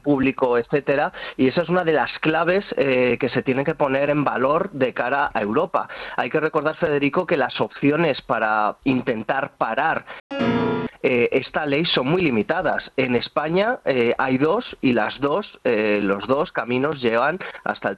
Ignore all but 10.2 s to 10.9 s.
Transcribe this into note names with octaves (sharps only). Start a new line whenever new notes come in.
C#4
E2 A#2 C#3 F3 A#3
A3